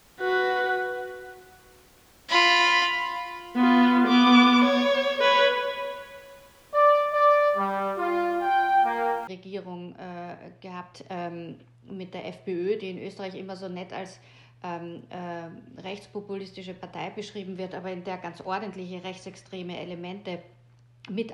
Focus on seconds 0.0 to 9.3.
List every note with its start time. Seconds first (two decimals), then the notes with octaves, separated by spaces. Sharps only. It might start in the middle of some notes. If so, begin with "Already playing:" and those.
0.20 F#4 B4
2.29 F4 B5
3.56 B3 F4
4.07 B3 D6
4.65 C#5
5.21 B4 C#5
6.73 D5
7.13 D5
7.57 G3
7.98 F4
8.42 G5
8.84 A#3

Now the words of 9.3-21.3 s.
Regierung äh, gehabt ähm, mit der FPÖ, die in Österreich immer so nett als ähm, äh, rechtspopulistische Partei beschrieben wird, aber in der ganz ordentliche rechtsextreme Elemente mit